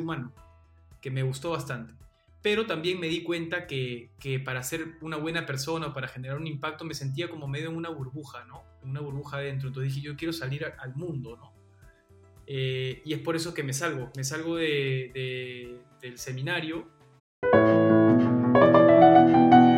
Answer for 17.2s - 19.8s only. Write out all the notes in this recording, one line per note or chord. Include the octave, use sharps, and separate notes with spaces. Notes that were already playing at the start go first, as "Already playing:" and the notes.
B4
A2 C#5
E3
A2
B2
B2
B2
C#5
E3 D5
D5
E3
E5
E3 F#5
B2 F#5
B2 G5
B2 F#5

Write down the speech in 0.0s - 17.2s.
humano que me gustó bastante. Pero también me di cuenta que, que, para ser una buena persona o para generar un impacto me sentía como medio en una burbuja, ¿no? En una burbuja adentro. Entonces dije, yo quiero salir al mundo, ¿no? Eh, y es por eso que me salgo. Me salgo de, del seminario